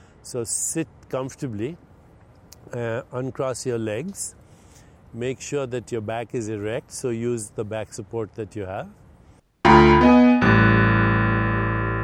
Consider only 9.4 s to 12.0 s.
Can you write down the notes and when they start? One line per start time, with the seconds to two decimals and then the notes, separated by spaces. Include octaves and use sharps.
9.65 D2 F4 G5 A#5 B5
10.01 B3 D#5 G#5
10.41 A1 G3 F#6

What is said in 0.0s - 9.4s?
So sit comfortably, uh, uncross your legs, make sure that your back is erect, so use the back support that you have,